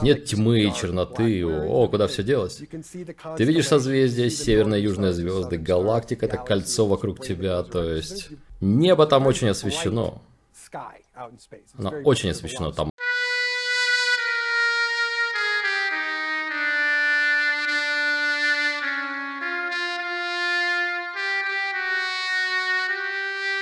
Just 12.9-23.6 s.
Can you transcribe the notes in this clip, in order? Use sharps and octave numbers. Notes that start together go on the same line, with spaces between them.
B4
A#4
G#4
G4
D#4
D4
D4
C#4
F4
F4
F4
G4
G4
F#4
G4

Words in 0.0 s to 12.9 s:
нет тьмы и черноты, о, куда все делось. Ты видишь созвездия, северные и южные звезды, галактика— это кольцо вокруг тебя, то есть небо там очень освещено. Оно очень освещено, там